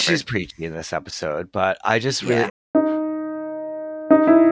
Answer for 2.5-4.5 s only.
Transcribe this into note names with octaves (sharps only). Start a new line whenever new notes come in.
D#4
D#4
E4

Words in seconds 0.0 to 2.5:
She's preachy in this episode, but I just really yeah.